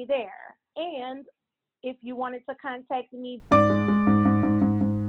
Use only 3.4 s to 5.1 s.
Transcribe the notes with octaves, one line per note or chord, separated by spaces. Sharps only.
G#2 D5 D6
G#3
G#3
G#2
G#2
G#2
G#2
G#2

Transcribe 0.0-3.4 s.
there. And if you wanted to contact me